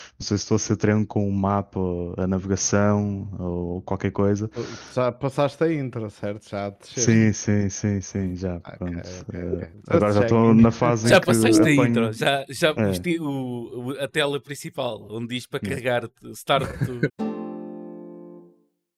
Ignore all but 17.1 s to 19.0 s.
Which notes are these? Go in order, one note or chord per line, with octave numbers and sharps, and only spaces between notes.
F3 A3 C4 D4 G4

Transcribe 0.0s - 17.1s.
sei se estou a ser treino com o mapa, a navegação ou qualquer coisa. Já passaste a intro, certo? Já. Sim, sim, sim, sim, já. Ok, pronto. ok, Eh, ok. Agora já estou na fase Já em que passaste a apanho- intro, já, já É. vesti o, o- a tela principal, onde diz para carregar start,